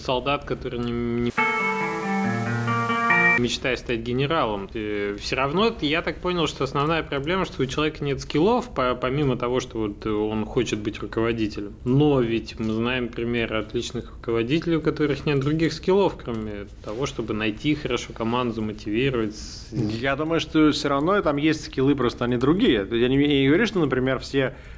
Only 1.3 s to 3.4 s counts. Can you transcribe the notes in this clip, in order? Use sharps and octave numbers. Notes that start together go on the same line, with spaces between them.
A#3 A4
G3
E3
G3
A#2
A#2
A#3
A#3
F3 A#4